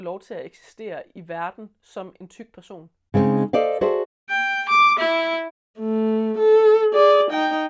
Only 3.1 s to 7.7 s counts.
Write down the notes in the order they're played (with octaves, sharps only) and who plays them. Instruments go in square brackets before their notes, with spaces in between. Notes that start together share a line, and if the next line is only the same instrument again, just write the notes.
[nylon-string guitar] C#3 G#3 C4 C#4 D#4
A4 C5 D5 D#5 F5
F#4 G#4 A4 C5 D5 E5
[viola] G5
D6
E4
A3
A4
G#4 D5
D#4 G5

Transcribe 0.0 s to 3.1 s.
lov til at eksistere i verden som en tyk person.